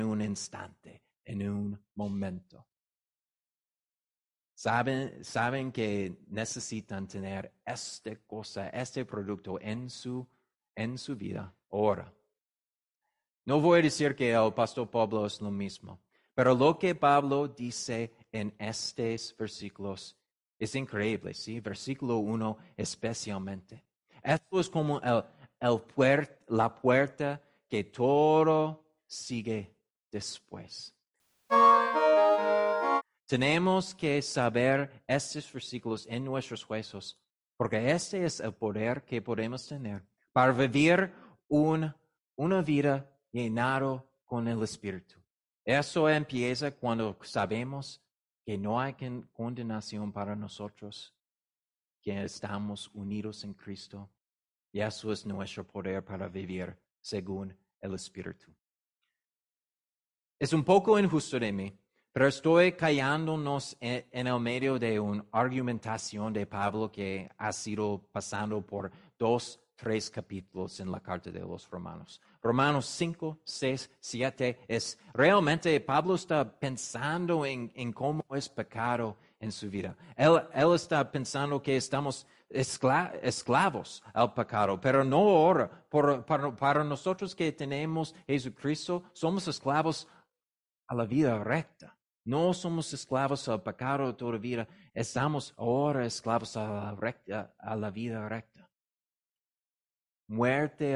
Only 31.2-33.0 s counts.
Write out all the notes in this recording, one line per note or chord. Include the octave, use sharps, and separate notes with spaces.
A#3 C#5
C5
D#4 A#4
G#4
G#3 A#4
C#4 F4